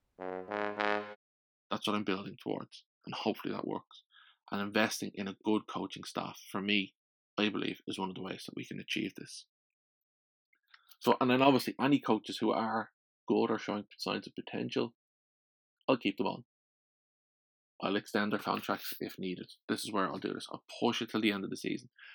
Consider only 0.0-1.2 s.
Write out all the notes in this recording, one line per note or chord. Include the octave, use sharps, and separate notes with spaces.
F#2
G#2
G#2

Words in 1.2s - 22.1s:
That's what I'm building towards. And hopefully that works. And investing in a good coaching staff, for me, I believe, is one of the ways that we can achieve this. So, and then obviously, any coaches who are good or showing signs of potential, I'll keep them on. I'll extend their contracts if needed. This is where I'll do this. I'll push it till the end of the season.